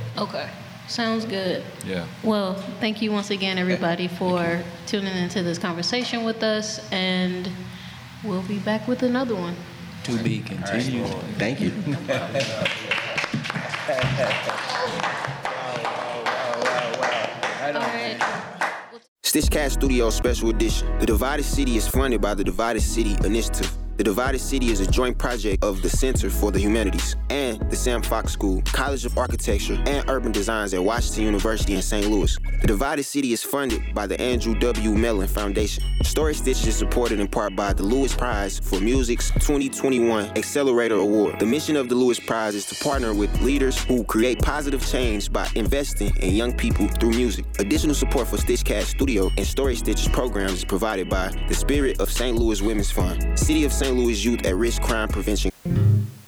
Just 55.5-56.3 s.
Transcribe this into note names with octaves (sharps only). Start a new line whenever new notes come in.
G#2 C3 F3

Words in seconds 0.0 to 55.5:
Okay. Sounds good. yeah. Well, thank you once again, everybody, for tuning into this conversation with us, and we'll be back with another one. To be continued. Thank you. All right. Stitchcast Studio Special Edition. The Divided City is funded by the Divided City Initiative. The Divided City is a joint project of the Center for the Humanities and the Sam Fox School, College of Architecture, and Urban Designs at Washington University in St. Louis. The Divided City is funded by the Andrew W. Mellon Foundation. Story Stitchers is supported in part by the Lewis Prize for Music's 2021 Accelerator Award. The mission of the Lewis Prize is to partner with leaders who create positive change by investing in young people through music. Additional support for Stitchcast Studio and Story Stitchers programs is provided by the Spirit of St. Louis Women's Fund, City of St. Louis Youth at Risk Crime Prevention